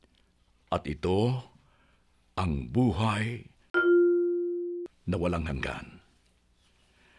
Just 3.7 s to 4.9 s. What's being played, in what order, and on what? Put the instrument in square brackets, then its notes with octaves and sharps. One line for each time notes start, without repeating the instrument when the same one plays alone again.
[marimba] F4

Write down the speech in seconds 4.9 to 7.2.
na walang hanggan.